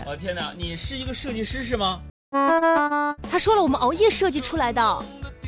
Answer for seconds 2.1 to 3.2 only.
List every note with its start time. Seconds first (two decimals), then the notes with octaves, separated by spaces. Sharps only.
2.33 C#4
2.48 E4
2.62 E4
2.75 D4
2.91 D4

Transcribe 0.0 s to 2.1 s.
我天哪，你是一个设计师是吗？